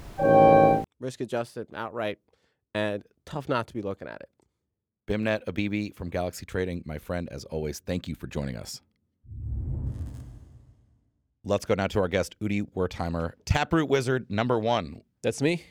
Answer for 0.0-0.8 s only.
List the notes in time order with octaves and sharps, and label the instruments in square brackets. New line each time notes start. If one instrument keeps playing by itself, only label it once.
[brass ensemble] A1 D#3 C#5 G5